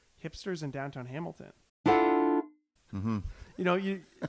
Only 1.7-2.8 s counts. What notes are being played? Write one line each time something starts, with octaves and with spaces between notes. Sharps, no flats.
D4 E4 F4 A4 F#5